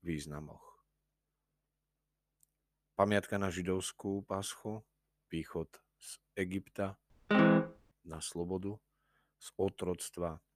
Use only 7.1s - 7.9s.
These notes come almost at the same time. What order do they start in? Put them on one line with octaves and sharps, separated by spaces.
G#3 C4 E3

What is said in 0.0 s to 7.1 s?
významoch. Pamiatka na židovskú paschu, východ z Egypta